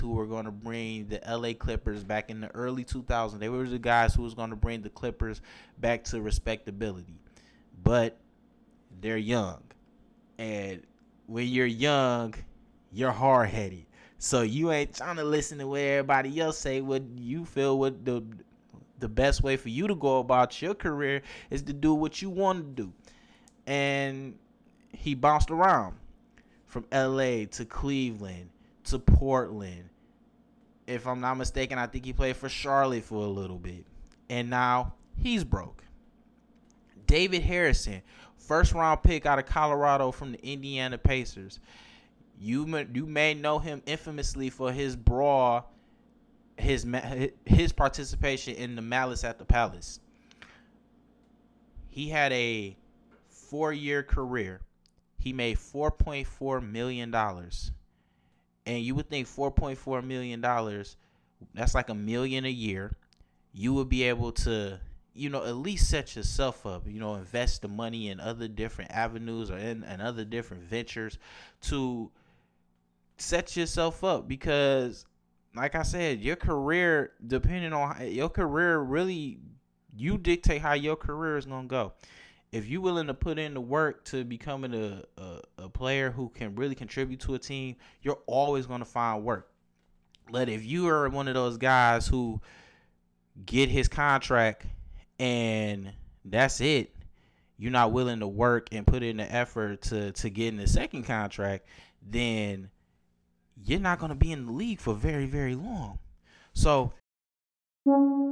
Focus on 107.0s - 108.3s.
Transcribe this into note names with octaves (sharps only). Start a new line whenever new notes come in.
C#4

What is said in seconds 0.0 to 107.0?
who were going to bring the LA Clippers back in the early 2000s. They were the guys who was going to bring the Clippers back to respectability. But they're young. And when you're young, you're hard headed. So you ain't trying to listen to what everybody else say. What you feel what the the best way for you to go about your career is to do what you want to do. And he bounced around from LA to Cleveland to Portland. If I'm not mistaken, I think he played for Charlotte for a little bit. And now he's broke. David Harrison, first round pick out of Colorado from the Indiana Pacers. You may, you may know him infamously for his brawl, his his participation in the Malice at the Palace. He had a four year career. He made four point four million dollars, and you would think four point four million dollars, that's like a million a year. You would be able to you know, at least set yourself up, you know, invest the money in other different avenues or in, in other different ventures to set yourself up because like I said, your career depending on your career really you dictate how your career is gonna go. If you're willing to put in the work to becoming a, a, a player who can really contribute to a team, you're always gonna find work. But if you are one of those guys who get his contract and that's it, you're not willing to work and put in the effort to to get in the second contract, then you're not going to be in the league for very, very long. So,